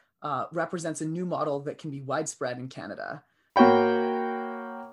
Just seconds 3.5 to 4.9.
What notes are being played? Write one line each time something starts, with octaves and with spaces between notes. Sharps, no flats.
A#3 F#4 C#5 G5 B5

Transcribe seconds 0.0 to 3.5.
uh, represents a new model that can be widespread in Canada?